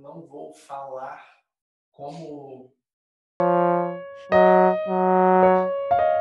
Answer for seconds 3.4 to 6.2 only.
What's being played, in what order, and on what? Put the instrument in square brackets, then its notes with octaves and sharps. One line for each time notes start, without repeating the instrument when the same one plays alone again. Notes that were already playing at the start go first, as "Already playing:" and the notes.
Already playing: [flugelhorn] F3 [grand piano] C#5
[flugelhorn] F#3 [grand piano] D#5
[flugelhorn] F#3
[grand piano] C#5
F5
D#5